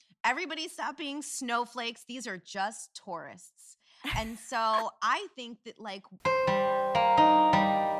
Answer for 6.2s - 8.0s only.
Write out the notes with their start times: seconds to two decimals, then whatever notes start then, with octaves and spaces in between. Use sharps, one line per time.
6.25 C5
6.47 G3
6.95 A#3
7.17 D#4
7.53 G3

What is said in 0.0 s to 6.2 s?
Everybody stop being snowflakes. These are just tourists and so I think that, like,